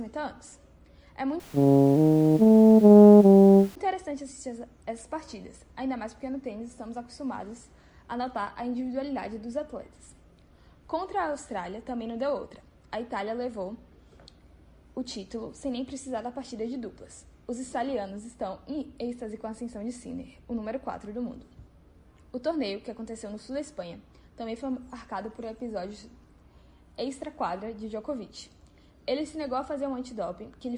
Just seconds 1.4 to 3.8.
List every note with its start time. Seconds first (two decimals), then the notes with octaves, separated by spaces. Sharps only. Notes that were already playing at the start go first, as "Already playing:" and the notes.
1.55 C#3
1.96 D#3
2.39 A3
2.81 G#3
3.23 G3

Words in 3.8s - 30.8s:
interessante assistir essas partidas, ainda mais porque no tênis estamos acostumados a notar a individualidade dos atletas. Contra a Austrália também não deu outra. A Itália levou o título sem nem precisar da partida de duplas. Os italianos estão em êxtase com a ascensão de Sinner, o número 4 do mundo. O torneio, que aconteceu no sul da Espanha, também foi marcado por episódios extra-quadra de Djokovic, ele se negou a fazer um antidoping, que lhe